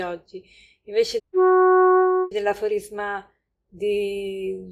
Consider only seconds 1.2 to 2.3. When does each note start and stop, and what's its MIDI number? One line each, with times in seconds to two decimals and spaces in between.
1.34 2.22 66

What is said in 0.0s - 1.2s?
oggi. Invece